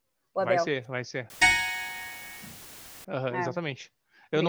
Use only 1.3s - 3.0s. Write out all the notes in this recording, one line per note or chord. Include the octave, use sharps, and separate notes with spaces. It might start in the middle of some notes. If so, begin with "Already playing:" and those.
F#5 G#5 A#5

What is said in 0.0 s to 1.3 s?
Vai ser, vai ser.